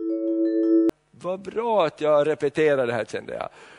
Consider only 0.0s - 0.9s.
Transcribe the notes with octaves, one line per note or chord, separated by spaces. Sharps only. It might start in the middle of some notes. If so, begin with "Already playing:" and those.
Already playing: E4 A4
C#5
E4
A4
E4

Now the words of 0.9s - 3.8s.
vad bra att jag repeterade det här kände jag.